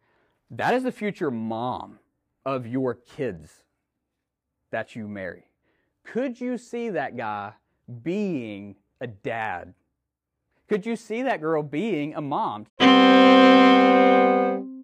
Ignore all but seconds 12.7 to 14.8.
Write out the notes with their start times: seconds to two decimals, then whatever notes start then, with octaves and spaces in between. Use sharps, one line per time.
12.80 G3 B3 C4 C5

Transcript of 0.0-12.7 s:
That is the future mom of your kids that you marry. Could you see that guy being a dad? Could you see that girl being a mom?